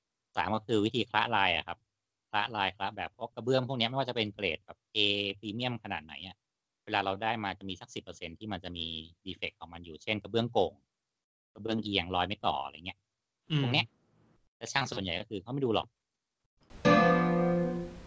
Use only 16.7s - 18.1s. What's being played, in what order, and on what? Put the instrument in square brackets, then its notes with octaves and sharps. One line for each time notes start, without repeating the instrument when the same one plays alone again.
[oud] F3 B3 D4